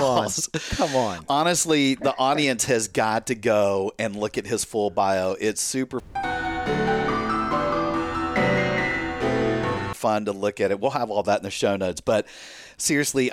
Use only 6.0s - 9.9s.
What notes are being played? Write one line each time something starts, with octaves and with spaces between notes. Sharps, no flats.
G5
E2 F#5
F#5
D3 F#3 A3 F#5
G5
A2 D6
E6
E3 B3 D4 C6
D6
E2
E6
C3 F#3 B3 D4 B6
C7
E2 B6
B2 A3 C4 E4
G2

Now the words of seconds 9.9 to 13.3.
fun to look at it. We'll have all that in the show notes. But seriously,